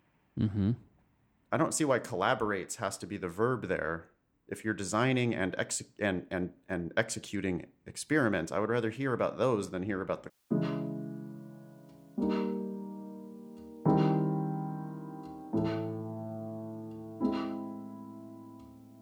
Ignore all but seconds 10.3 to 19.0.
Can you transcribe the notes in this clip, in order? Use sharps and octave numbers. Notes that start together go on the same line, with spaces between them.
C#3 E3 G#3
G3 A#3 D#4
D#3 G3 C4 E4 G#4
A2 E3 A3
G#3 C4 E4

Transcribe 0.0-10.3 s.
Mm-hmm. I don't see why collaborates has to be the verb there. If you're designing and, and, and, and executing experiments, I would rather hear about those than hear about the